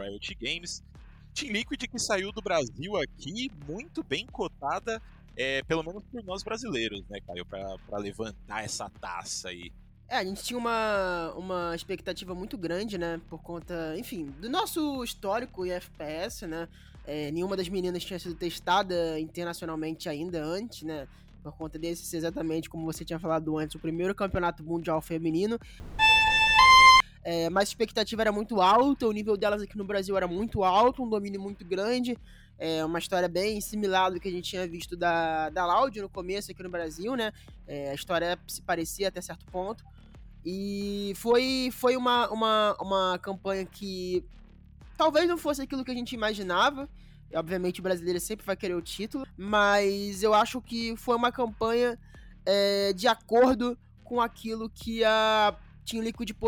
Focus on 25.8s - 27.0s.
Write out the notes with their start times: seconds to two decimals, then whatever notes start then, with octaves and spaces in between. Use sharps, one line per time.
26.00 A5
26.30 A5
26.59 C6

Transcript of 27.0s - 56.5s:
É, mas a expectativa era muito alta, o nível delas aqui no Brasil era muito alto, um domínio muito grande. É uma história bem similar do que a gente tinha visto da, da Loud no começo aqui no Brasil, né? É, a história se parecia até certo ponto. E foi, foi uma, uma, uma campanha que talvez não fosse aquilo que a gente imaginava. Obviamente o brasileiro sempre vai querer o título, mas eu acho que foi uma campanha é, de acordo com aquilo que a Team Liquid